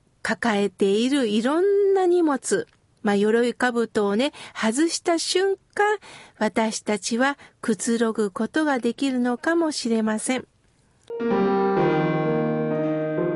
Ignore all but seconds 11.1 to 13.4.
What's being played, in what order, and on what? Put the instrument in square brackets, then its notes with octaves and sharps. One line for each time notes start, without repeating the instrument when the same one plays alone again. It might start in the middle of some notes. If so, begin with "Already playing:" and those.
Already playing: [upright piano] A#4
[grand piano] A#3
[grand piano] G3 [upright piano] C4
[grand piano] D#3 [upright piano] F3
[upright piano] A#3
D#4
F3